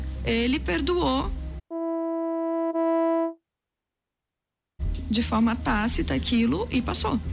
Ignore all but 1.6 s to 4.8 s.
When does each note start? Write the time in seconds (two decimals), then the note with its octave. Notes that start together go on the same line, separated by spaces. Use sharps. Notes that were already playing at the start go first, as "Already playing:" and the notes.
1.72 E4
2.74 E4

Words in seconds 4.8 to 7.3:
de forma tácita aquilo e passou.